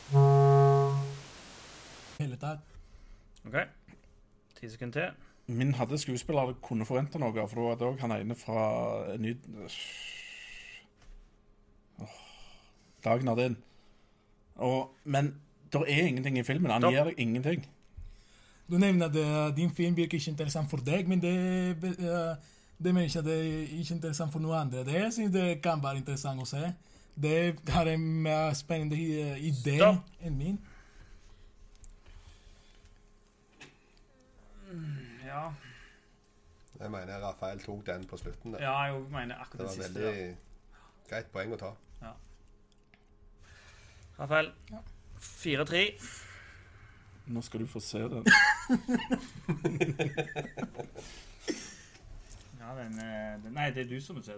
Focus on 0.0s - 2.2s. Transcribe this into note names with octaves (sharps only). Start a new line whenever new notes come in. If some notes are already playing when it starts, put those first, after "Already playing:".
C#3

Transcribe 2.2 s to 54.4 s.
hele tatt. OK. Ti sekunder til. Min hadde skuespiller kunne forvente noe, for da var det òg han ene fra en ny Åh, Dagen er din. Og, men Det er ingenting i filmen. Han gir deg ingenting. Du nevner at din film virker ikke interessant for deg, men det, eh, det mener ikke at det er ikke interessant for noen andre. Det jeg synes det kan være interessant å se. Det har en mer spennende idé Stopp. enn min. Ja, Jeg mener Rafael tok den på slutten. Der. ja jeg mener akkurat Det akkurat var det siste. veldig greit poeng å ta. Rafael. 4-3. Nå skal du få se den. Ja, den, eh, den Nei, det er du som må se